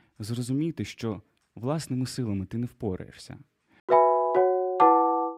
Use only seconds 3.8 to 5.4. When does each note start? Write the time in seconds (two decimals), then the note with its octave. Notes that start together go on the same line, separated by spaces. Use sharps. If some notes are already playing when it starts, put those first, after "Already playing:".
3.89 F#4 B4 E5 G#5 B5
4.35 F#4 C#5 F#5
4.80 E4 B4 F#5 A5 D6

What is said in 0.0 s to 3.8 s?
зрозуміти, що власними силами ти не впораєшся.